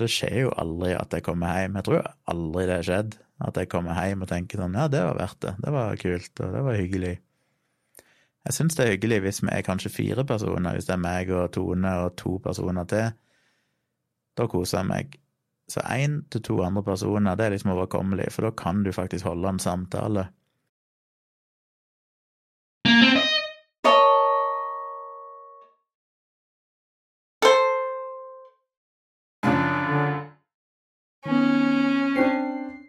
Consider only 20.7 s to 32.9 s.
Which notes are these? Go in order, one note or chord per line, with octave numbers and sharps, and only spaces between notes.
A#3
C4
D#5
A#4 C#5 D#5 A5
A4 C5
F#2 C#3 F3 D4
D3
D#3 B3 C#4
C4 D4 C7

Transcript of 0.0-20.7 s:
det skjer jo aldri at jeg kommer hjem. Jeg tror aldri det har skjedd, at jeg kommer hjem og tenker sånn ja, det var verdt det, det var kult, og det var hyggelig. Jeg syns det er hyggelig hvis vi er kanskje fire personer, hvis det er meg og Tone og to personer til. Da koser jeg meg. Så én til to andre personer, det er liksom overkommelig, for da kan du faktisk holde en samtale.